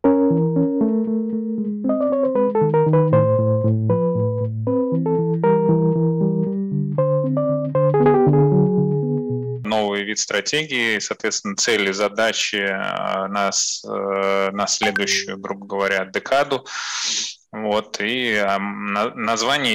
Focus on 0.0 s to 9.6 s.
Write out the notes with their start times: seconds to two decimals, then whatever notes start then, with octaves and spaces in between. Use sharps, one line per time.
0.04 C#4 A#4
0.31 E3
0.56 C#4
0.81 A3
1.07 A3
1.33 A3
1.58 G#3
1.84 C4 D#5
2.01 D5
2.10 C4 C#5
2.23 C5
2.35 G#3 B4
2.55 A4
2.61 D#3
2.74 A#4
2.86 D#3
2.93 B4
3.12 A2 C5
3.38 A2
3.64 A2
3.89 F3 B4
4.15 A2
4.41 A2
4.67 C4 B4
4.92 E3
5.06 A4
5.19 E3
5.44 G3 A#4
5.69 E3
5.95 E3
6.21 G3
6.46 G3
6.72 D3
6.98 D3 C5
7.24 C4
7.37 D5
7.49 D3
7.75 D3 C5
7.94 G#4
8.00 B3
8.06 G#4
8.14 G4
8.26 D3
8.33 G#4
8.52 F#3
8.78 D3
9.03 B3
9.30 B2